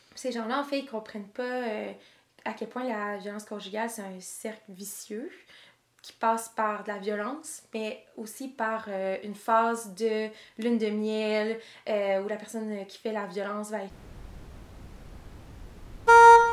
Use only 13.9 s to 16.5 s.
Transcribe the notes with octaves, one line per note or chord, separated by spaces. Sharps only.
A#4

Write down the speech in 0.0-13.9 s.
Ces gens-là, en fait, ils comprennent pas euh, à quel point la violence conjugale, c'est un cercle vicieux qui passe par de la violence, mais aussi par une phase de lune de miel où la personne qui fait la violence va aller